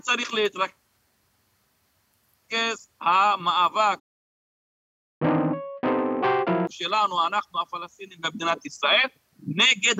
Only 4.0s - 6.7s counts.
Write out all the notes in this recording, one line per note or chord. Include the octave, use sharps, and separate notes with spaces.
D#3 E3 B3 C4 D4 D#4
C#5
B3 C4 D#4 G4 A4 C5
F#4 G4 C5 G5
F3 F#3 E4 A#4 F5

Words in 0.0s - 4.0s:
צריך להתרכז המאבק